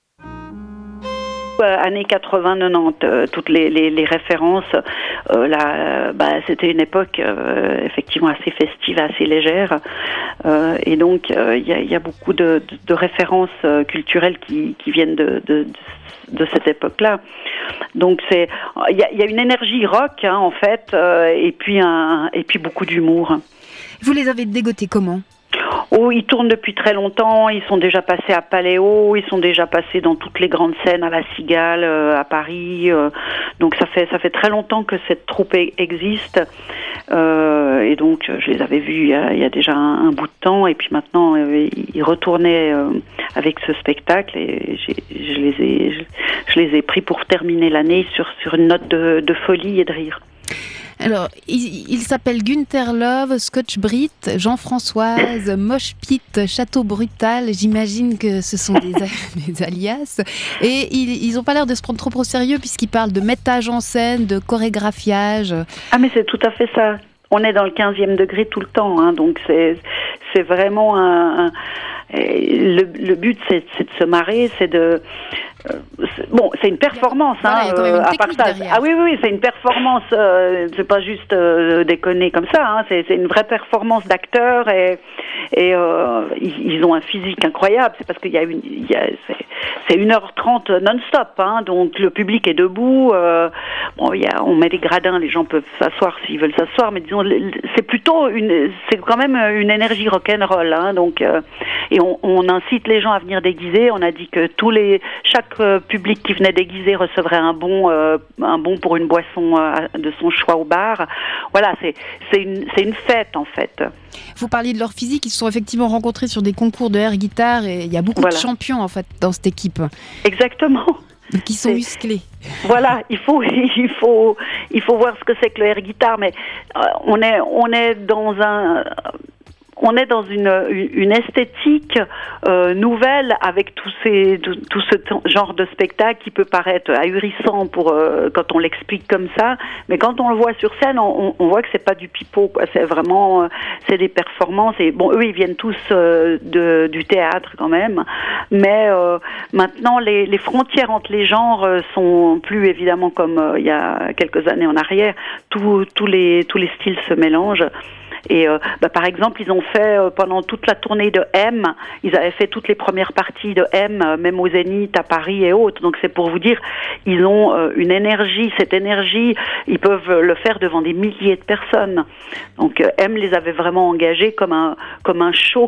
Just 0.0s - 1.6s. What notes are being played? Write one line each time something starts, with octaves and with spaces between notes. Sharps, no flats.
A#1 D#4
C2 G#3
C5 C6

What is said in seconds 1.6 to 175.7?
euh, années 80-90. euh, toutes les, références. Euh, là, bah, c'était une époque euh, effectivement assez festive, assez légère. Et donc, il y, a, beaucoup de, références culturelles qui, viennent de, cette époque-là. Donc c'est, il y a, une énergie rock hein, en fait, et puis un, et puis beaucoup d'humour. Vous les avez dégotés comment? Oh, ils tournent depuis très longtemps. Ils sont déjà passés à Paléo. Ils sont déjà passés dans toutes les grandes scènes à la Cigale, euh, à Paris. euh, donc ça fait ça fait très longtemps que cette troupe e- existe. Euh, et donc je les avais vus il y a, déjà un, bout de temps. Et puis maintenant ils retournaient avec ce spectacle. Et je les ai je, les ai pris pour terminer l'année sur sur une note de folie et de rire. Alors, il, il s'appelle Gunther Love, Scotch Brit, Jean-Françoise, Moche Pit, Château Brutal. J'imagine que ce sont des, des alias. Et ils n'ont pas l'air de se prendre trop au sérieux puisqu'ils parlent de mettage en scène, de chorégraphiage. Ah mais c'est tout à fait ça. On est dans le 15e degré tout le temps, hein, donc c'est vraiment un, le, le but c'est de se marrer, c'est de bon c'est une performance Voilà, même une à part ça. Ah oui oui, oui c'est une performance, euh, c'est pas juste euh, déconner comme ça, hein, c'est une vraie performance d'acteurs et et euh, ils, ils ont un physique incroyable. C'est parce qu'il y a une c'est- c'est 1h30 non-stop, hein, donc le public est debout. euh, bon, il y a, on met des gradins, les gens peuvent s'asseoir s'ils veulent s'asseoir, mais disons, c'est plutôt une, c'est quand même une énergie rock'n'roll, hein, donc, euh, et on, on incite les gens à venir déguiser. On a dit que tous les, chaque euh, public qui venait déguiser recevrait un bon, euh, un bon pour une boisson euh, de son choix au bar. Voilà, c'est, c'est une, c'est une fête en fait. Vous parliez de leur physique, ils se sont effectivement rencontrés sur des concours de air guitare et il y a beaucoup Voilà. de champions en fait dans cette équipe. Exactement. Ils sont musclés. Voilà, il faut, il faut, il faut voir ce que c'est que le air guitar, mais on est, on est dans un, on est dans une, esthétique euh, nouvelle avec tout, ce genre de spectacle qui peut paraître ahurissant pour euh, quand on l'explique comme ça, mais quand on le voit sur scène, on, voit que c'est pas du pipeau. C'est vraiment, euh, c'est des performances. Et bon, eux, ils viennent tous du théâtre quand même, mais maintenant les, frontières entre les genres sont plus évidemment comme il y a quelques années en arrière. Tous les styles se mélangent. Et euh, bah, par exemple, ils ont fait euh, pendant toute la tournée de M, ils avaient fait toutes les premières parties de M, euh, même au Zénith, à Paris et autres. Donc c'est pour vous dire, ils ont une énergie. Cette énergie, ils peuvent le faire devant des milliers de personnes. Donc M les avait vraiment engagés comme un comme un show